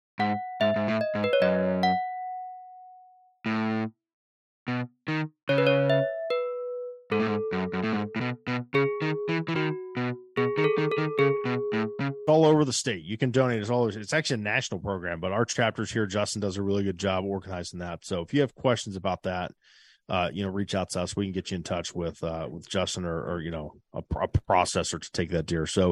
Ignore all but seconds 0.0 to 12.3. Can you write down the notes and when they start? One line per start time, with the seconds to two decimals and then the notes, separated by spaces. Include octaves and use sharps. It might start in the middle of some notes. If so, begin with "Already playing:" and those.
0.19 G#2 F#5
0.61 G#2 E5
0.76 G#2
0.88 A2
1.01 D#5
1.15 G#2
1.24 B4
1.33 C#5
1.42 F#2 D#5
1.83 F#5
3.46 A2
4.68 B2
5.08 D#3
5.49 C#3 C#5
5.58 B4
5.67 C#5
5.90 E5
6.30 B4
7.11 G#2 A4
7.20 A2
7.27 G#2
7.52 F#2
7.73 F#2
7.84 A2
7.93 G#2
8.16 A2
8.21 B2
8.47 B2
8.74 C#3 G#4
9.02 D#3
9.29 E3
9.48 E3
9.56 D#3 F#4
9.97 B2
10.37 B2 G#4
10.58 D#3 G#4
10.64 A4
10.78 D#3
10.92 A4
10.98 D#3
11.19 C#3 G#4
11.45 B2
11.73 A2
12.00 C#3